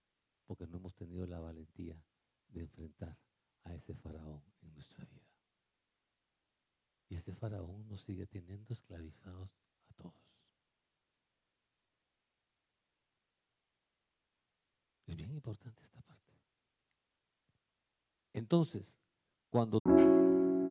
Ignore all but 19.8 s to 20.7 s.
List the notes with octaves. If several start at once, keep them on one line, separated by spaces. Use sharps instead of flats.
F#3 C#4 E4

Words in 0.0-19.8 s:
Porque no hemos tenido la valentía de enfrentar a ese faraón en nuestra vida. Y ese faraón nos sigue teniendo esclavizados todos. Es bien importante esta parte. Entonces, cuando